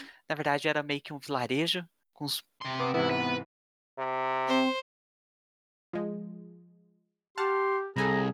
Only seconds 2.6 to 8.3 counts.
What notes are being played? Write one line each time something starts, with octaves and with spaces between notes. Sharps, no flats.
C3 C6
B3 D6
G#2 C3 E3 B3 E4
B4
C3
C4 C5
F3 G#3
G4 F#5 A5 C6 F6
C2 G#4 A4 G#5 A#5 B5